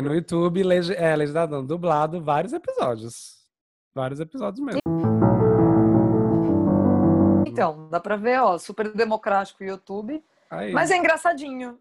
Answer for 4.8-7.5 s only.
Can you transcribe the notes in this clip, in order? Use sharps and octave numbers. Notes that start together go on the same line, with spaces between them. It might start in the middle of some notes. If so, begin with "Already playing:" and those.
E3
A2
B1
A3
E3
A2
B1
A3
E3
G2
G1
B3
E3
G2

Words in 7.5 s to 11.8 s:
Então, dá pra ver, ó, super democrático o YouTube. Aí. Mas é engraçadinho.